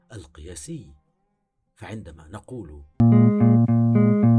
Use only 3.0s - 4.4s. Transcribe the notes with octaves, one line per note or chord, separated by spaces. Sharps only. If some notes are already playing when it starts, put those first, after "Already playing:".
Already playing: A#2
G#3
A#2
A#2
G#3
A#2